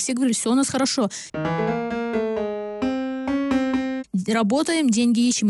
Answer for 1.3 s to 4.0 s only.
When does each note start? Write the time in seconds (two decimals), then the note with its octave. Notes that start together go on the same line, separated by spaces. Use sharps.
1.34 D#3
1.45 E3
1.58 A3
1.67 A#3
1.90 A#3
2.13 A3
2.36 G#3
2.82 C4
3.28 C#4
3.51 C4
3.74 C4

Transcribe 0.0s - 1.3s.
Все говорили, все у нас хорошо,